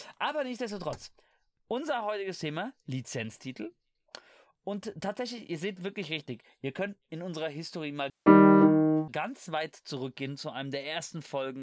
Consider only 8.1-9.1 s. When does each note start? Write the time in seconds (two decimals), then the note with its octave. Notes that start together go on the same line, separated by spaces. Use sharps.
8.26 D#3 G3
8.61 D#3